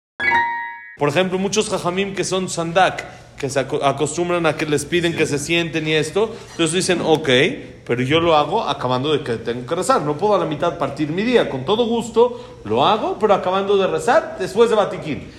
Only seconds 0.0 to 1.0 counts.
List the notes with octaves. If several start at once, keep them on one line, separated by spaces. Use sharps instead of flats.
A#5 G#6 A#6 B6 C#7